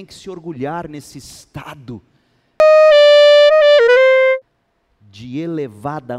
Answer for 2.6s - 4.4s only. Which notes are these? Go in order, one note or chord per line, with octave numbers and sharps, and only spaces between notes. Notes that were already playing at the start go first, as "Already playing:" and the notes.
Already playing: D#5
D5
D#5
D5
A#4
B4
C5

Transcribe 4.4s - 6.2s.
de elevada